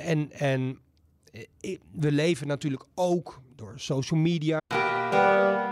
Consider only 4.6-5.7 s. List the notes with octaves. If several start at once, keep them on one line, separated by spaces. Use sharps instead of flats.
B2 A#3 G4
G3 A#3 B3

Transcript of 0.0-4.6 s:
En, en eh, we leven natuurlijk ook door social media.